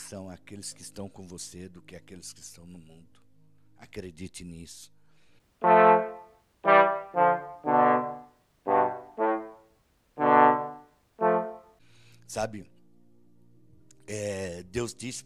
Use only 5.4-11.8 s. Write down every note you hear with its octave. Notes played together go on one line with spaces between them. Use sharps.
F3 A3
E3 G3
D3 F3
B2 D3
G2 B2
A2
B2 D3
F3 A3